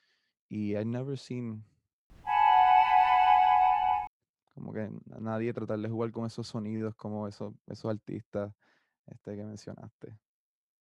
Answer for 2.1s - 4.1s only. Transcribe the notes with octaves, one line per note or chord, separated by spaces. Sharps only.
F#5 G#5 A5 B5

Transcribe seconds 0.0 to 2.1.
y I've never seen